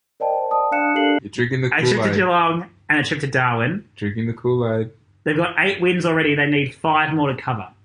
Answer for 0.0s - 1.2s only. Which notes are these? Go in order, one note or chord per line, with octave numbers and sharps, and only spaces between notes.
A#4 C5 D5 D#5 G5 A5
A5 D#6
D4 D5 F5 F#6 C#7 E7
D4 G4 A4 A#4 C7 F#7